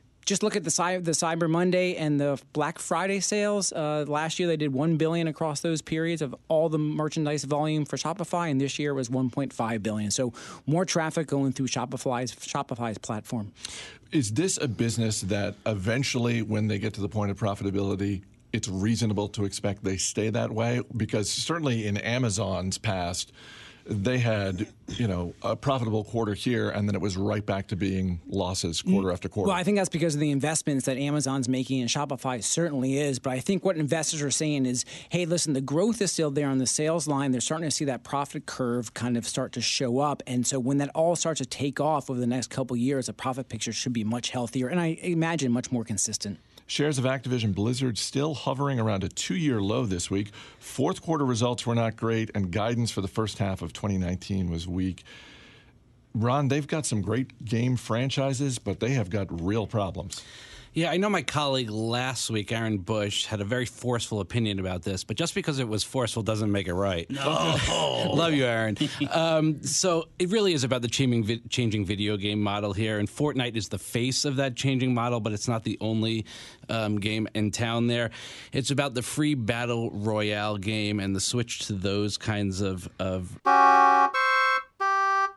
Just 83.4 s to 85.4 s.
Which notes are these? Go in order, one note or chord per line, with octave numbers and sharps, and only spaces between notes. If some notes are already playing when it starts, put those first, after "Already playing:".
C#4 F#4 G4
C5 C#6 E6
G4